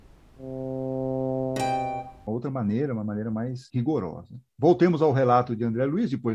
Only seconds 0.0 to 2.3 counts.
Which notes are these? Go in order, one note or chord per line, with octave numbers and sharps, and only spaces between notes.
C3
B2 G5